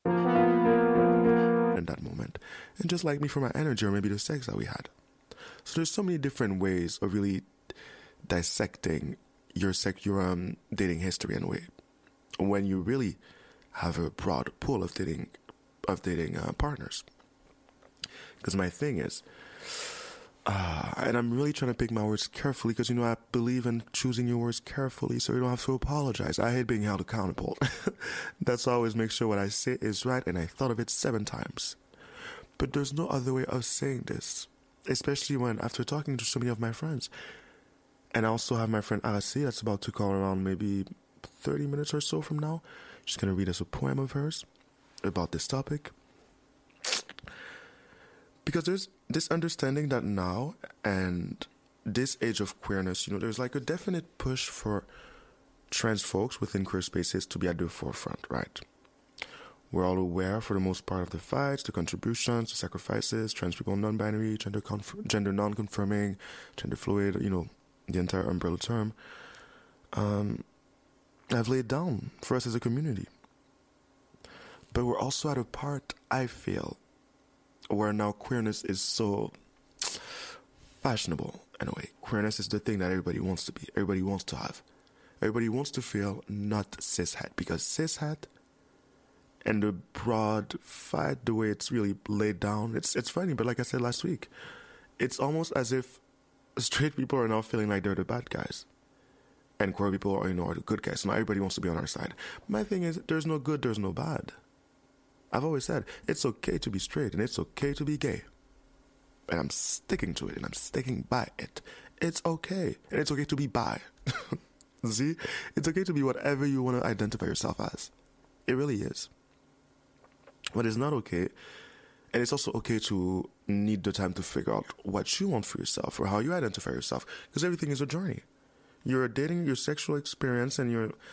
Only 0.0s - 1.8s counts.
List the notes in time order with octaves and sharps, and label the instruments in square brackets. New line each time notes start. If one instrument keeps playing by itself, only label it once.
[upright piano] F3 [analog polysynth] A#3
[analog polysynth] B3
[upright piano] F4
[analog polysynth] B3
[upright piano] A#3 [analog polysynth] B3
[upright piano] F3
A#3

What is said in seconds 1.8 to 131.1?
in that moment, and just like me for my energy or maybe the sex that we had. So there's so many different ways of really dissecting your sec your um, dating history in a way when you really have a broad pool of dating of dating uh, partners. Because my thing is, uh, and I'm really trying to pick my words carefully because you know I believe in choosing your words carefully so you don't have to apologize. I hate being held accountable. That's always make sure what I say is right, and I thought of it seven times. But there's no other way of saying this, especially when after talking to so many of my friends, and I also have my friend Arasi that's about to call around maybe 30 minutes or so from now. She's going to read us a poem of hers about this topic. Because there's this understanding that now and this age of queerness, you know, there's like a definite push for trans folks within queer spaces to be at the forefront, right? We're all aware, for the most part, of the fights, the contributions, the sacrifices, trans people, non-binary, gender conf- gender non-conforming, gender fluid, you know, the entire umbrella term, um, have laid down for us as a community. But we're also at a part, I feel, where now queerness is so fashionable in a way. Queerness is the thing that everybody wants to be, everybody wants to have. Everybody wants to feel not cishet because cishet and the broad fight, the way it's really laid down, it's it's funny. But like I said last week, it's almost as if straight people are now feeling like they're the bad guys. And queer people are, you know, are the good guys. So now everybody wants to be on our side. My thing is, there's no good, there's no bad. I've always said, it's okay to be straight and it's okay to be gay. And I'm sticking to it and I'm sticking by it. It's okay. And it's okay to be bi. See? It's okay to be whatever you want to identify yourself as. It really is. But it's not okay and it's also okay to need the time to figure out what you want for yourself or how you identify yourself because everything is a journey. Your dating, your sexual experience, and your